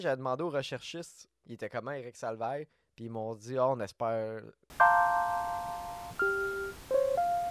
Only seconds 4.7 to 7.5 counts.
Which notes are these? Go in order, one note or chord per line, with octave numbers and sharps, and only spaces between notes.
F5 A5 A#5 C6 D6 G6
G4 F6
C5 C#5
F5